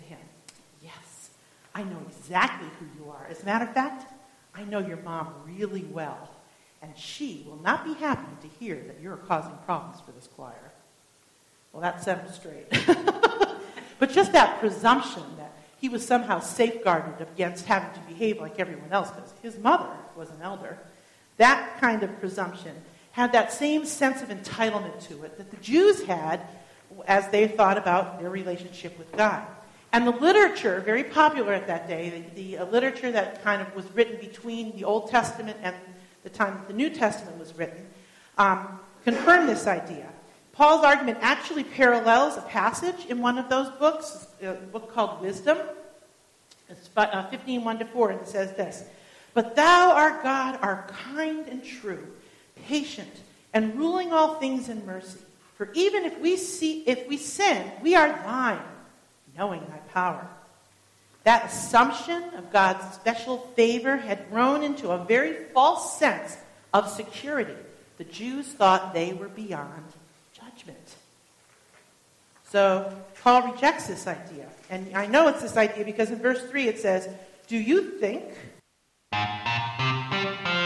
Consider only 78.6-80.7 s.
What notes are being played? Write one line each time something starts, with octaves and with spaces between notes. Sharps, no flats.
G#2
A#2
C3
G3
F3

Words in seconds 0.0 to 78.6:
to him, Yes, I know exactly who you are. As a matter of fact, I know your mom really well, and she will not be happy to hear that you're causing problems for this choir. Well, that set him straight. but just that presumption that he was somehow safeguarded against having to behave like everyone else because his mother was an elder, that kind of presumption had that same sense of entitlement to it that the Jews had as they thought about their relationship with God. And the literature, very popular at that day, the, the uh, literature that kind of was written between the Old Testament and the time that the New Testament was written, um, confirmed this idea. Paul's argument actually parallels a passage in one of those books, a book called Wisdom. It's uh, 15, 1 to 4, and it says this But thou, our God, art kind and true, patient, and ruling all things in mercy. For even if we, see, if we sin, we are thine knowing thy power. That assumption of God's special favor had grown into a very false sense of security. The Jews thought they were beyond judgment. So Paul rejects this idea. And I know it's this idea because in verse 3 it says, Do you think